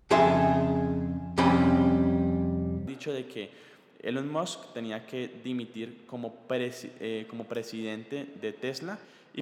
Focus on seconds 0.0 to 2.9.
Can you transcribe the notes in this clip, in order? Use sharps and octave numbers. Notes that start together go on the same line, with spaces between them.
F2 C#3 G#4 A4 E5 C6
F2 C3 G3 C#4 G5 B5